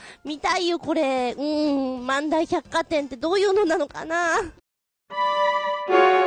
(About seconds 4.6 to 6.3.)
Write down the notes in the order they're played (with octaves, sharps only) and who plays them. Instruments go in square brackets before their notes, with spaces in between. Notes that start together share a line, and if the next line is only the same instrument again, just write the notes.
[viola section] D5 B5
[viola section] F4 G#4 C#5 [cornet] F#4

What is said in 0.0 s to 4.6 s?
見たいよこれ。うーん、万代百貨店ってどういうのなのかな